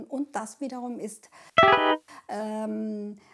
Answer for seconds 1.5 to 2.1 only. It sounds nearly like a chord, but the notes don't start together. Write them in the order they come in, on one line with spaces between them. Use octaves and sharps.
E5 G4 G#4 B4 D#4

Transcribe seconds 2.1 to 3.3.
ähm,